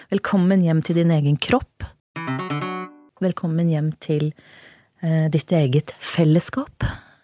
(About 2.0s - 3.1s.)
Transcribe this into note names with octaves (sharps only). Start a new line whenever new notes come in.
E3
C3
F#3
D3
F#3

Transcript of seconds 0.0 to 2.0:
Velkommen hjem til din egen kropp.